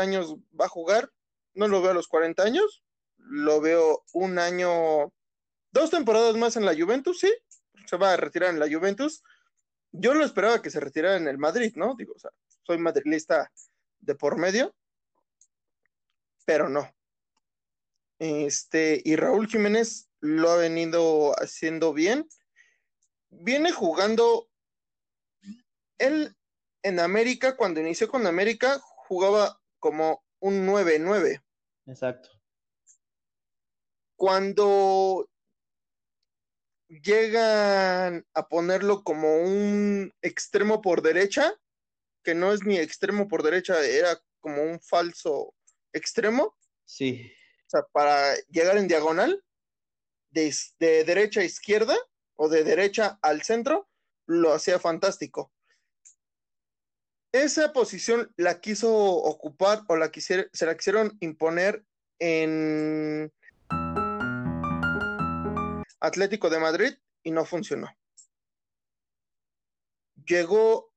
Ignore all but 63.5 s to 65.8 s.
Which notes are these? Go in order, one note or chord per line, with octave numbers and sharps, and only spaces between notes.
E2 E6
G#3 E6
B2 F6
E2
D6
E2
F6
G#3
F6
E2 E6
G#3
D6